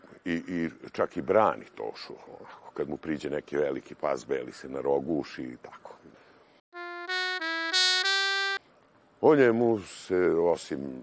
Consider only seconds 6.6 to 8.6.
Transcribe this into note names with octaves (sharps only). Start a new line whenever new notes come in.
F4
F#4
E4
F#4
G4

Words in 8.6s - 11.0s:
O njemu se, osim